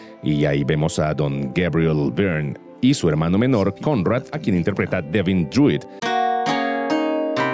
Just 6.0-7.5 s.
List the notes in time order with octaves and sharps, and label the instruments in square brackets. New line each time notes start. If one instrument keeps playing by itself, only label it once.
[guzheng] A#3 F#4
A#3 C#4 G#4 C#5
D#4
C3 G5 B5